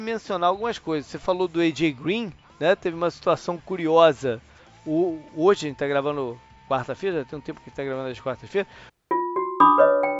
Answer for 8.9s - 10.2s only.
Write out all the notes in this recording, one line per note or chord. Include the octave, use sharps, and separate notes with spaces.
F4
F#4
D4 B5 D6 D#6
B4 C#5 D#5
G5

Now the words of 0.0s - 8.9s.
mencionar algumas coisas. Você falou do AJ Green, né? Teve uma situação curiosa. O, hoje a gente está gravando quarta-feira, já tem um tempo que está gravando as quarta-feira.